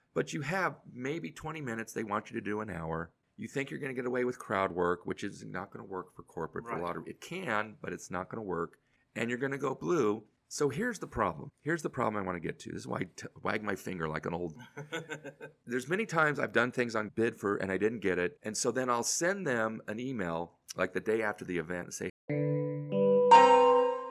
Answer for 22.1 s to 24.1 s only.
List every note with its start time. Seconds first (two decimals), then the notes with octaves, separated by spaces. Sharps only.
22.30 D3 B4
22.92 G3 B4
23.31 C4 C5 A#5